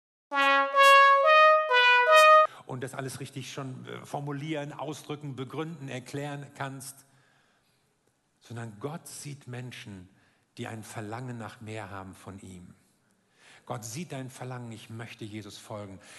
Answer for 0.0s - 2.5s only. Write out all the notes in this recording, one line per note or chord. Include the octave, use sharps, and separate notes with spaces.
C#4
C#5
D#5
B4
D#5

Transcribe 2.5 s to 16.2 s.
und das alles richtig schon äh, formulieren, ausdrücken, begründen, erklären kannst sondern Gott sieht Menschen, die ein Verlangen nach mehr haben von ihm. Gott sieht dein Verlangen, ich möchte Jesus folgen.